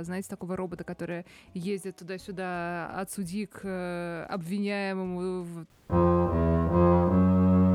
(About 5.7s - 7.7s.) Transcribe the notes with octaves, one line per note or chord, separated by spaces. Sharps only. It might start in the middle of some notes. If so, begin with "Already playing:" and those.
F2
E2
F2
F#2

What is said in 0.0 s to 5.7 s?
знаете, такого робота, который ездит туда-сюда от судьи к э, обвиняемому,